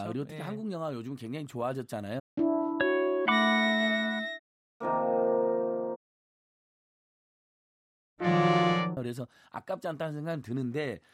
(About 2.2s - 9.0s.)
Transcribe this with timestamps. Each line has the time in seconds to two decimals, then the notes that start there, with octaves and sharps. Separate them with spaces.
2.37 D4 E4
2.81 F#4 C#5
3.28 A3 E5 F#5 B5 D6 A#6
4.80 C3 D#3 F3 A#3
8.21 D#3 F3 F#3 G#3 F4 A4 D5